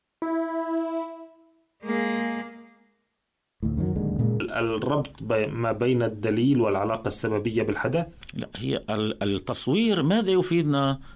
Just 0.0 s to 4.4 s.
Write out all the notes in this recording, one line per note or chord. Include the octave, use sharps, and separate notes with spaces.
E4
G#3 A#3 G#4
D2 A2
F#2 D#3 F3 F#3
D1 D#2 D3 G#3
A#2 C#3 G#3 A#3